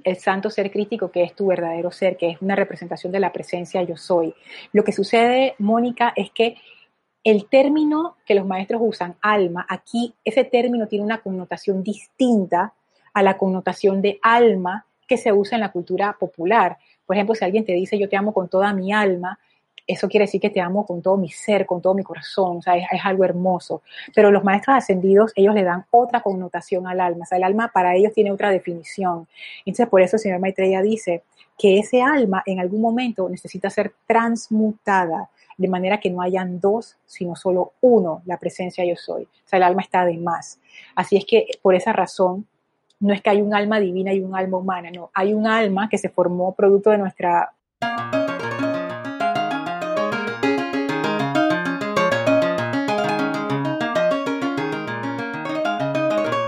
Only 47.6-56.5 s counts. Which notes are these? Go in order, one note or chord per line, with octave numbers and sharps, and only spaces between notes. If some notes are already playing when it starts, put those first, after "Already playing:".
A#3 F5
A#2
C#4 D#5
F3 C#5
A#2 A#4
C#5
C#4 D#5
F3
A#2
C#4
G#3 F5
D#3 F5
C#4 G#5
F3 F5
D#4 D#5
G#3 C#5
A#3 A#4
A#2 A#4
C#4 G#4
C#4 F4
C#4 G#4
D#3 G#4
G#3 A#4
C#3 F5
D#4 F5
F3
C#4
G#3
F3 C#5
A#2 C#5
C#4 D#5
F3
A#2
C#4
G#3 G#5
F5
D#3 G#5
C#4
G#3
C#3
D#4
A#3 F5
F3 D#5
C#4 C#5
C#4 A#4
C#4 F4
D#3 G#4
G#3 A#4
A#2
C#4
A#3
D#3
D#4 C#5
D#5
G#3 F5
C#3 D#5
D#4 D#5
G#3 D#5
C#5
A#2 A#4
C#5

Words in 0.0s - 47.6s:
el santo ser crítico, que es tu verdadero ser, que es una representación de la presencia yo soy. Lo que sucede, Mónica, es que el término que los maestros usan, alma, aquí ese término tiene una connotación distinta a la connotación de alma que se usa en la cultura popular. Por ejemplo, si alguien te dice yo te amo con toda mi alma, eso quiere decir que te amo con todo mi ser, con todo mi corazón, o sea, es, algo hermoso. Pero los maestros ascendidos, ellos le dan otra connotación al alma, o sea, el alma para ellos tiene otra definición. Entonces, por eso el señor Maitreya dice que ese alma en algún momento necesita ser transmutada, de manera que no hayan dos, sino solo uno, la presencia yo soy. O sea, el alma está de más. Así es que por esa razón, no es que hay un alma divina y un alma humana, no, hay un alma que se formó producto de nuestra